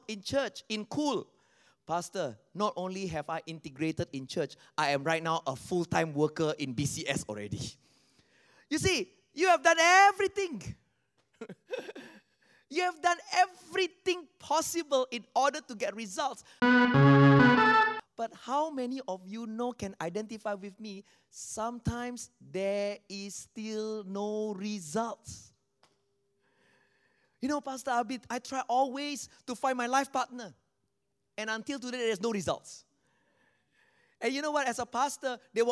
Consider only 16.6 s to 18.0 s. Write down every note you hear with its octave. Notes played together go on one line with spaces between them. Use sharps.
B3
C#3
B3
A4